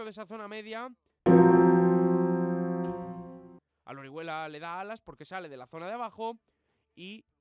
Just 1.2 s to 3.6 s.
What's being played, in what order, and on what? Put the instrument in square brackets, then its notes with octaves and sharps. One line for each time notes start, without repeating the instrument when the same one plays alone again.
[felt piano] F3 F#3 C4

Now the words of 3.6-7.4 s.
Al Orihuela le da alas porque sale de la zona de abajo y